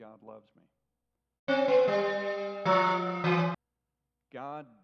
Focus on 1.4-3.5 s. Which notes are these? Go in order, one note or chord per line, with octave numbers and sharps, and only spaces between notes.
C4
B3
G3
F3
E3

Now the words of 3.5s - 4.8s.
God